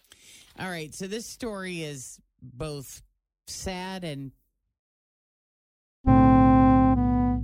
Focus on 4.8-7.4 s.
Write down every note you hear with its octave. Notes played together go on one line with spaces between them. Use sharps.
B1 A2 D3 C4
B3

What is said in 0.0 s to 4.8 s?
All right, so this story is both sad and